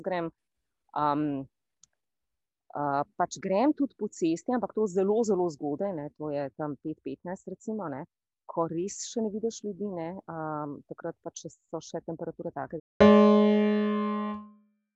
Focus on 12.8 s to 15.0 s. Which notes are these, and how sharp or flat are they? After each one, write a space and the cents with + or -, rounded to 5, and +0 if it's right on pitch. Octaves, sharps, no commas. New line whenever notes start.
G#3 +20 D5 -15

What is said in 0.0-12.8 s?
grem. Um, Uh, pač grem tudi po cesti, ampak to zelo, zelo zgodaj, ne, to je tam 5-15, recimo. Ne, ko res še ne vidiš ljudi, ne, um, takrat pa če so še temperature take,